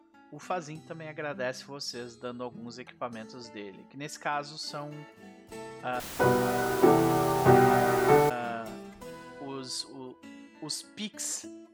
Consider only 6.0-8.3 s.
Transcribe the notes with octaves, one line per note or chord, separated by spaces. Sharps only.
C2 B2 B4
E2 C3 E3 A4
C2 B2 G4
D3 A4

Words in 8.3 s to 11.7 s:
os, o, os pics